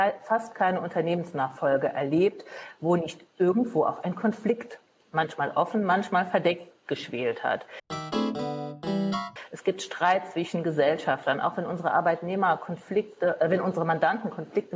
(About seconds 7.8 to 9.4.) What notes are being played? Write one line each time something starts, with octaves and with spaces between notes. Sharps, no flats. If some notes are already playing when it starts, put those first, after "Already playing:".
D#3 E5 D6
A3 C4 D4 E4 G#4
D3 B3
E3 G3
E5 F5 A#5 B5 C#6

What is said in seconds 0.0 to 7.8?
fast keine Unternehmensnachfolge erlebt, wo nicht irgendwo auch ein Konflikt, manchmal offen, manchmal verdeckt, geschwelt hat.